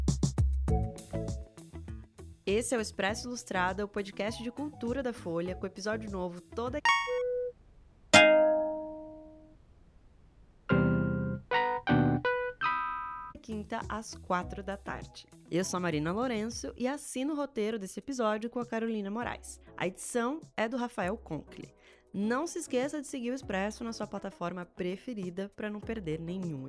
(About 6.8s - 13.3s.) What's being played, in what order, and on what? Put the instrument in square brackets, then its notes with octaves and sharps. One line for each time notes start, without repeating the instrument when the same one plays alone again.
[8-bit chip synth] A#5 C#6
[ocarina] B4
[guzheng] D#4 F5 G#5
[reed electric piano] E2 C3 G3 C5 F6
B4 F#5 A#5 B5
D#2 B2 D4 F#5 G5
B4 F#6
B5 D#6 E6 G6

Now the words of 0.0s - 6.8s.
Esse é o Expresso Ilustrada, o podcast de cultura da Folha, com episódio novo toda